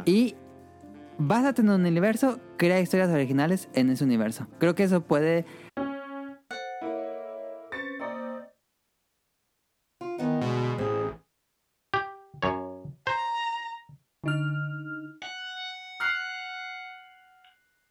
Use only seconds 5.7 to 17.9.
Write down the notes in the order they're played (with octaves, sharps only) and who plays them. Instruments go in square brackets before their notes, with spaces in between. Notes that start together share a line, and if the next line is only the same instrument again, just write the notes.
[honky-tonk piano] C#4
[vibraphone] A4 C5 [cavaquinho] F#5
[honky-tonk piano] A#3 E4 [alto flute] A4 [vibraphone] C#5 D#5
[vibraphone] C4 C#4 B4 [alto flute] C5 [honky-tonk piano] A6 C#7
[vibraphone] A#3 A#5 E6 [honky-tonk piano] C4 D5 D#5 [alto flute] C5
[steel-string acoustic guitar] F4
[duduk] D#3 [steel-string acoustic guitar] E3 B3 D#4
[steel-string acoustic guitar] D2 [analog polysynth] B2 [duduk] G#3
[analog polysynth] A1 [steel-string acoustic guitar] C4 [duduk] G#4
[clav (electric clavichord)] G4
F#2 C#5
[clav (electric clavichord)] C5 [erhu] A#5
[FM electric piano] D3 D#4 F6
[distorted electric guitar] F#5
[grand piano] F6 F#6 C7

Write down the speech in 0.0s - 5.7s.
y básate en un universo, crea historias originales en ese universo. Creo que eso puede